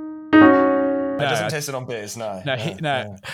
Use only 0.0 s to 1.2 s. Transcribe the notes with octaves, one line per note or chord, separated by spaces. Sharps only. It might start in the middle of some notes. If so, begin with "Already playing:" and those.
Already playing: D#4
D#4
C#4 F#4